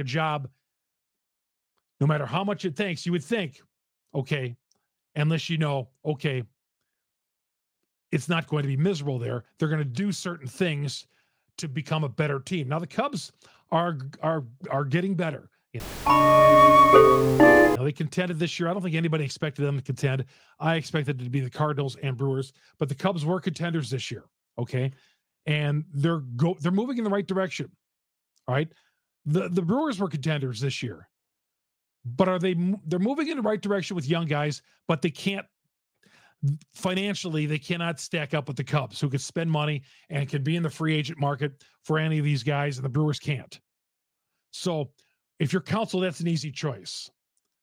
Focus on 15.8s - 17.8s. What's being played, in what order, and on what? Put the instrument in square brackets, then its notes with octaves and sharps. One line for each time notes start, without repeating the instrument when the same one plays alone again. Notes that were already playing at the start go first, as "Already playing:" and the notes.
[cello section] C#3 D4 D#5 [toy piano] A5 B5 [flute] C#6
[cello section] C3 [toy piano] G4 A4 C5
[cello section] B3 F4 G#4 [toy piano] D#4 [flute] D5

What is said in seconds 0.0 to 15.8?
a job, no matter how much it takes. You would think, okay, unless you know, okay, it's not going to be miserable there. They're going to do certain things to become a better team. Now the Cubs are are are getting better. You